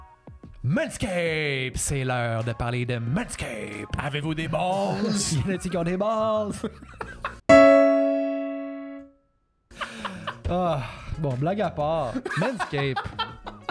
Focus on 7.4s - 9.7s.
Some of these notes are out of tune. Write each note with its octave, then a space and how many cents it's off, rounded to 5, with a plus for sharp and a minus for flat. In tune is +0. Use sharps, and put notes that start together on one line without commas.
C#4 +10 C#5 +0 E5 +0